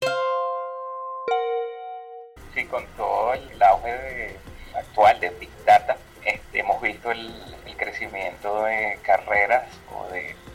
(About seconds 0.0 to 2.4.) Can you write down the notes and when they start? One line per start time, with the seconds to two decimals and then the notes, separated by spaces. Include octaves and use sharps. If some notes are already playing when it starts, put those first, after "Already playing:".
0.02 C5 F5
1.28 A#4 F#5